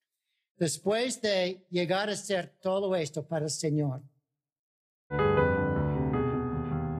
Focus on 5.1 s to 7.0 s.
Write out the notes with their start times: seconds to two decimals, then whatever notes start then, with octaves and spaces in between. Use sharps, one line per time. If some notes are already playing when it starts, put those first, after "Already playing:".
Already playing: D2 D3 B4
5.18 G2 G#4
5.37 F2 B4
5.56 D3
5.76 D2
5.95 C3
6.13 B2 G#4
6.33 B2
6.52 D#2
6.71 D#2